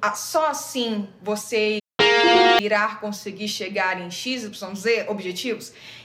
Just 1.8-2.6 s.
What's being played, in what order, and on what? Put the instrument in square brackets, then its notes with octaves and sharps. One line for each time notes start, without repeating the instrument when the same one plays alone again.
[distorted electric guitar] A#3 [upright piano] G#4
[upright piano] F4
F#4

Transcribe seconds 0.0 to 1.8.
Ah, Só assim você